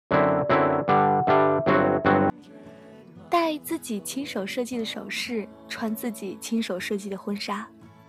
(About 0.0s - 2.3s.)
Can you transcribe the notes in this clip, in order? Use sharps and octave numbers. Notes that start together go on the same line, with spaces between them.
F#2 D3 F#3 C4 E4 D5
F#2 D3 F#3 C4 E4
G2 D3 G3 D4 F#5
G2 D3 G3 D4 E5
G1 G2 F#3 C4 F#4
G1 G2 F#3 C4 F#4 G5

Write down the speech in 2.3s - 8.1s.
戴自己亲手设计的首饰，穿自己亲手设计的婚纱。